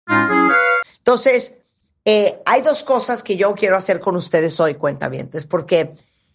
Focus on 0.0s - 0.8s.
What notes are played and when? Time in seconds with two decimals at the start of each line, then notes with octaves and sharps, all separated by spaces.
0.09 A2 G#3 C#4 D#4 F4
0.29 F#3 C#4 E4 G#4
0.48 B4 C#5 F5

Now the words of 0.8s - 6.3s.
Entonces, eh, hay dos cosas que yo quiero hacer con ustedes hoy, cuentavientes, porque